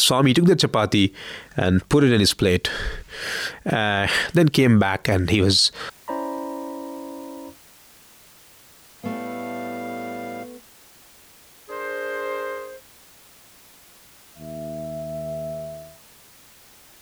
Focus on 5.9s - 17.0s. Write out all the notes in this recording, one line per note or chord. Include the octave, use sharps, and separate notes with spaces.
C#4 E4 C5 D5 A#5 B5
A2 G3 A3 B3 F5
D4 G#4 A#4 C5
D#2 E5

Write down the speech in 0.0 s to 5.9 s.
Swami took the chapati and put it in his plate. Uh, then came back and he was